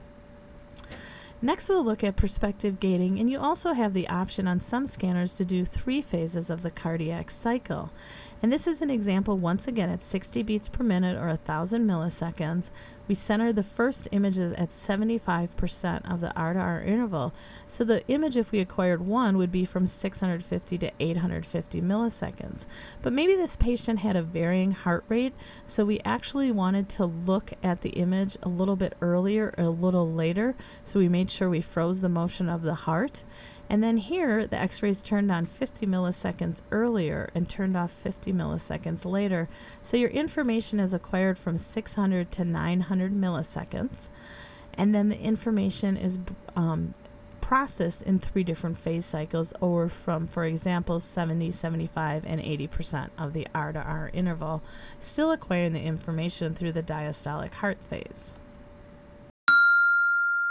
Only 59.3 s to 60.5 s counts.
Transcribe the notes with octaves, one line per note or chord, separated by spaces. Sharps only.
F6